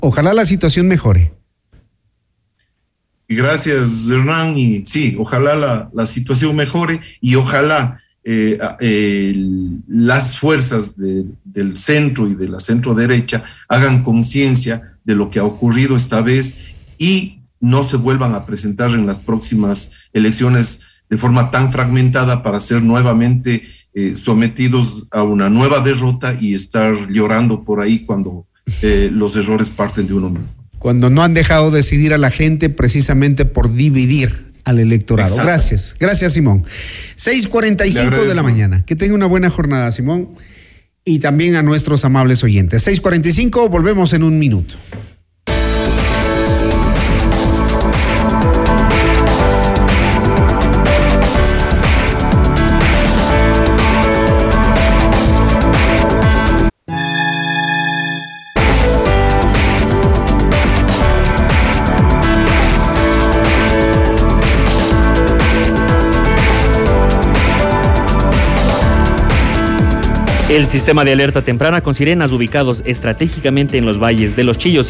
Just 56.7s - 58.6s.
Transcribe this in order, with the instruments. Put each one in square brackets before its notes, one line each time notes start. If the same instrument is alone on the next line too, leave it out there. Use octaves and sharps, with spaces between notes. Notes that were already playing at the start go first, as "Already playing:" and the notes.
[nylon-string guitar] C#3 E3 [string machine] G#5 A6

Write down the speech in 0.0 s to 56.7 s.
Ojalá la situación mejore. Gracias, Hernán. Y sí, ojalá la, situación mejore y ojalá eh, las fuerzas de- del centro y de la centro derecha hagan conciencia de lo que ha ocurrido esta vez y no se vuelvan a presentar en las próximas elecciones de forma tan fragmentada para ser nuevamente eh, sometidos a una nueva derrota y estar llorando por ahí cuando eh, los errores parten de uno mismo. Cuando no han dejado decidir a la gente precisamente por dividir al electorado. Exacto. Gracias. Gracias, Simón. Le 6:45 de la mañana. Que tenga una buena jornada, Simón. Y también a nuestros amables oyentes. 6:45, volvemos en un minuto.